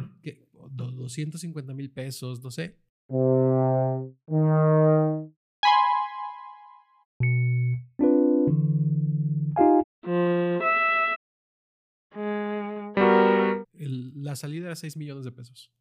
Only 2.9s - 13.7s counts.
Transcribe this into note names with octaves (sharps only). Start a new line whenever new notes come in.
C3
D#3
G#5 B5 C6
B2 C#7
C4 D4 F4 B4
D3 E3
D#4 F4 G4 F5 G#5
F3
E5
G#3
G3 B3 F#4 A#4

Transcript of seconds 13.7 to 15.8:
El- la salida era 6 millones de pesos.